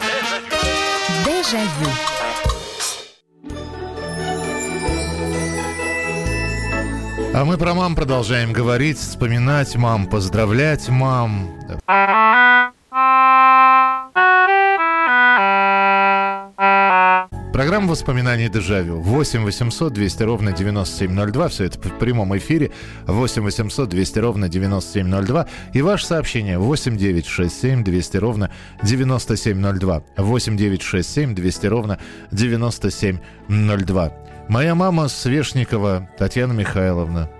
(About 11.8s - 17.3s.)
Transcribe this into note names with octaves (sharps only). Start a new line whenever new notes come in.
F#3
G3
G3
A3
B3
C4
F#4
G4
E4
B3
G3
G3
F#3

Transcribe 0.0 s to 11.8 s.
Дежавю. А мы про мам продолжаем говорить, вспоминать мам, поздравлять мам.